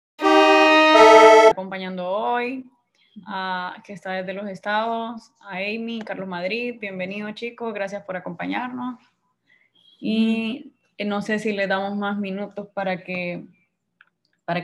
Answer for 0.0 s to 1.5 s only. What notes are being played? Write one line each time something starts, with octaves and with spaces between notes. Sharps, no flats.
D#4 G4
A4 E5